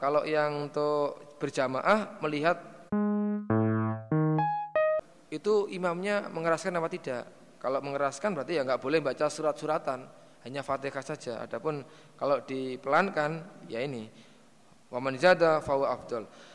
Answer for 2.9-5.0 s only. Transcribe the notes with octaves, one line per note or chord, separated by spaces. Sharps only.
G#3
A2
D#3
G#5
D#5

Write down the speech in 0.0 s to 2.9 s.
Kalau yang untuk berjamaah melihat